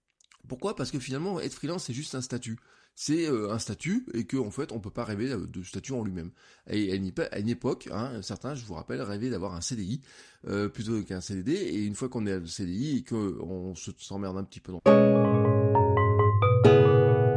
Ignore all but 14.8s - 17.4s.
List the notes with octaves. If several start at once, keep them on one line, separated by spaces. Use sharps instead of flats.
B2 G#3 C#4 G#4 C#5
A#2
G#2
A#2
G#2
F#2
G#2
G#2
B2
C#3 B3 E4 G#4
A#2
A#2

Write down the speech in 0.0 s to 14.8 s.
Pourquoi? Parce que finalement, être freelance, c'est juste un statut c'est euh, un statut et que en fait on peut pas rêver de statut en lui-même. Et à une, époque, hein, certains, je vous rappelle, rêvaient d'avoir un CDI euh, plutôt qu'un CDD. Et une fois qu'on est à le CDI et qu'on s'emmerde un petit peu dans